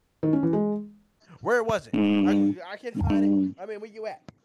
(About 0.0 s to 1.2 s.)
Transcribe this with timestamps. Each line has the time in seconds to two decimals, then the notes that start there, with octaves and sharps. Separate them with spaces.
0.23 D#3
0.33 C#4
0.43 E3
0.53 G#3